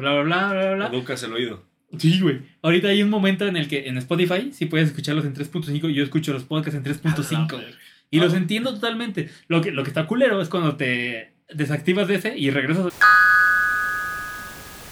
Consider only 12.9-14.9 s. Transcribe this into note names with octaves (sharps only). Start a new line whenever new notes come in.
D#6 F#6 G#6